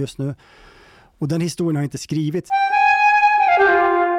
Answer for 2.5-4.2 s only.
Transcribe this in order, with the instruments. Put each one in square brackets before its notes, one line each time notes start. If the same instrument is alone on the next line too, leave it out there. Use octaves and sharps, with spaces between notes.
[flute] G5
G#5
G5
F5
G4
F4